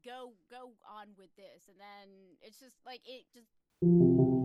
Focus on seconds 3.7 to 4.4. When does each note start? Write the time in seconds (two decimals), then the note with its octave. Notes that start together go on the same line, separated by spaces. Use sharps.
3.82 F3
4.00 C3
4.18 C3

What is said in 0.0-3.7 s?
go, go on with this, and then it's just like it just.